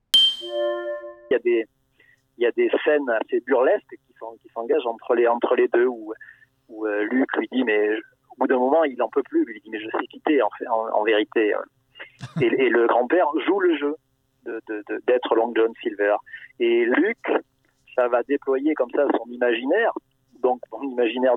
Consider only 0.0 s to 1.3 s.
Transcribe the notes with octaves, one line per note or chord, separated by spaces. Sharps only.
G7
F4 D5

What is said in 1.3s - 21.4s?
y a des, il y a des scènes assez burlesques qui sont, qui s'engagent entre les, entre les deux où, où euh, Luc lui dit, mais au bout d'un moment, il n'en peut plus. Lui dit, mais je sais quitter, en, en, en vérité. Et, et le grand-père joue le jeu de, de, d'être Long John Silver. Et Luc, ça va déployer comme ça son imaginaire donc mon imaginaire